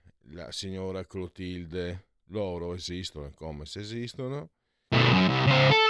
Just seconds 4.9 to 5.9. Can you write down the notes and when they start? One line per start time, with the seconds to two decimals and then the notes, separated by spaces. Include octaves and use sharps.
4.94 B2 A3
5.12 F#2
5.29 C2
5.47 C#3 C5
5.71 A4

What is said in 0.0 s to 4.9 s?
la signora Clotilde. Loro esistono come se esistono.